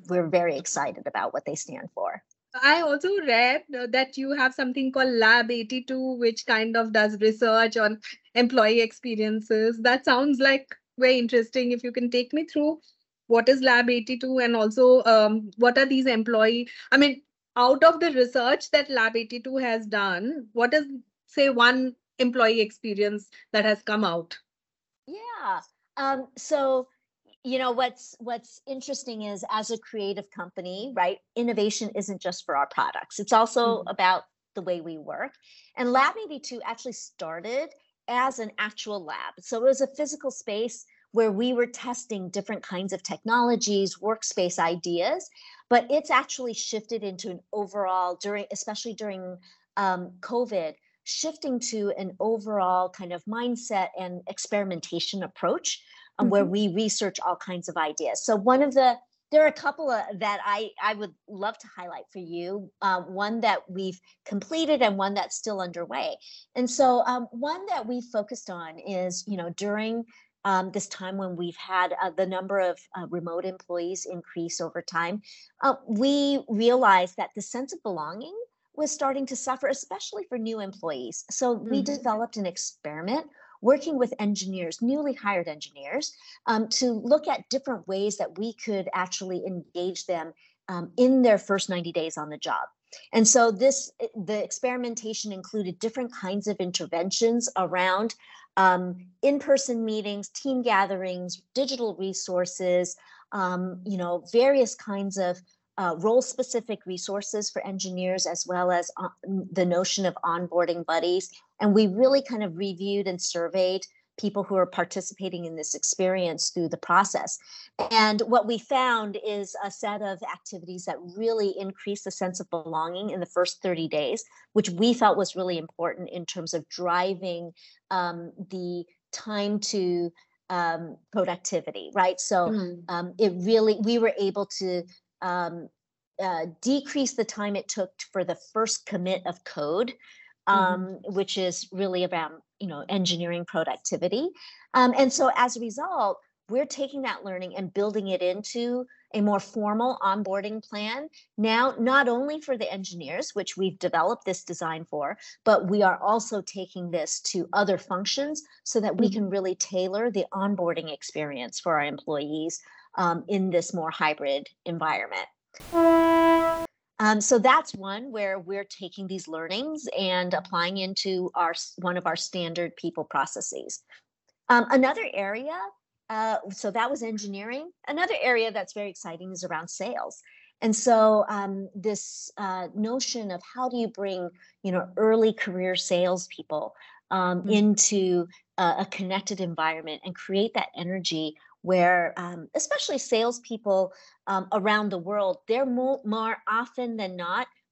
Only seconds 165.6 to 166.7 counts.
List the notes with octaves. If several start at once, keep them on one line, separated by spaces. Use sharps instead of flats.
E4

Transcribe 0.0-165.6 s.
we're very excited about what they stand for. I also read that you have something called Lab 82, which kind of does research on employee experiences. That sounds like very interesting. If you can take me through what is Lab 82 and also um, what are these employee, I mean, out of the research that Lab 82 has done, what is, say, one employee experience that has come out? Yeah. Um, so you know what's what's interesting is as a creative company right innovation isn't just for our products. It's also mm-hmm. about the way we work. And lab 82 actually started as an actual lab. So it was a physical space where we were testing different kinds of technologies workspace ideas but it's actually shifted into an overall during especially during um, covid shifting to an overall kind of mindset and experimentation approach um, mm-hmm. where we research all kinds of ideas. So one of the there are a couple of that I I would love to highlight for you. Uh, one that we've completed and one that's still underway. And so um, one that we focused on is you know during um, this time when we've had uh, the number of uh, remote employees increase over time, uh, we realized that the sense of belonging was starting to suffer, especially for new employees. So mm-hmm. we developed an experiment working with engineers, newly hired engineers, um, to look at different ways that we could actually engage them um, in their first 90 days on the job. And so this the experimentation included different kinds of interventions around um, in-person meetings, team gatherings, digital resources, um, you know, various kinds of uh, role specific resources for engineers as well as uh, the notion of onboarding buddies. And we really kind of reviewed and surveyed people who are participating in this experience through the process. And what we found is a set of activities that really increase the sense of belonging in the first 30 days, which we felt was really important in terms of driving um, the time to um, productivity, right? So mm. um, it really, we were able to um, uh, decrease the time it took for the first commit of code, mm-hmm. um, mm-hmm. which is really about you know engineering productivity. Um, and so as a result, we're taking that learning and building it into a more formal onboarding plan now not only for the engineers which we've developed this design for but we are also taking this to other functions so that we mm-hmm. can really tailor the onboarding experience for our employees um, in this more hybrid environment.